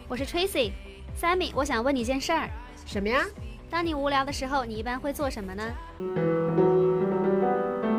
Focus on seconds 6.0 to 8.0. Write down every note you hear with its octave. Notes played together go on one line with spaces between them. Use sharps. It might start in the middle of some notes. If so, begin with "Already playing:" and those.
Already playing: F#3
E3
E3
F#3
G3
F#3
G3
B3
A3